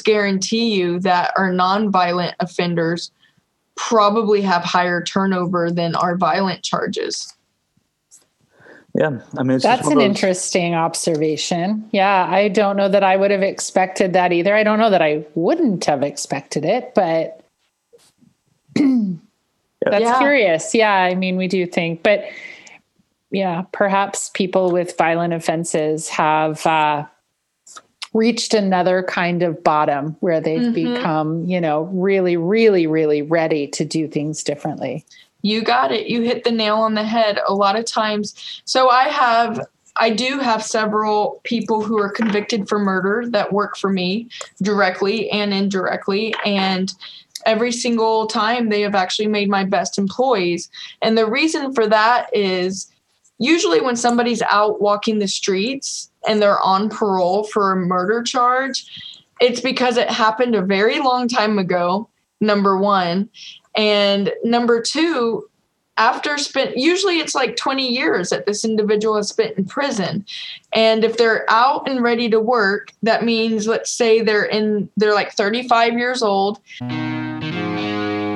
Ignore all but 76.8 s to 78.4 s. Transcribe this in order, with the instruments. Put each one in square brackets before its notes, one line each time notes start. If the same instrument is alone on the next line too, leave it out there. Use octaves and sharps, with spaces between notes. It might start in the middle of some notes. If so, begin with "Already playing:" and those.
Already playing: [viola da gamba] B2
[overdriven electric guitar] D#3
D#3
[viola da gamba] G#2 [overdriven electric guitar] F3
[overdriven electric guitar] B3
G#3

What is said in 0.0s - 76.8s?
guarantee you that our non-violent offenders probably have higher turnover than our violent charges yeah, I mean, that's an interesting observation. Yeah, I don't know that I would have expected that either. I don't know that I wouldn't have expected it, but that's yeah. curious. Yeah, I mean, we do think, but yeah, perhaps people with violent offenses have uh, reached another kind of bottom where they've mm-hmm. become, you know, really, really, really ready to do things differently. You got it. You hit the nail on the head a lot of times. So I have I do have several people who are convicted for murder that work for me directly and indirectly and every single time they have actually made my best employees. And the reason for that is usually when somebody's out walking the streets and they're on parole for a murder charge, it's because it happened a very long time ago, number one. And number two, after spent usually it's like 20 years that this individual has spent in prison. And if they're out and ready to work that means let's say they're in they're like 35 years old.